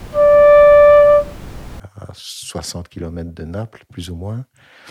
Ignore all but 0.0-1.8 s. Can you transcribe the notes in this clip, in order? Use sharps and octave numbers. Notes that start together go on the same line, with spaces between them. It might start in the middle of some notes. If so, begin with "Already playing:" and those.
D5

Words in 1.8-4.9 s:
à 60 km de Naples, plus ou moins.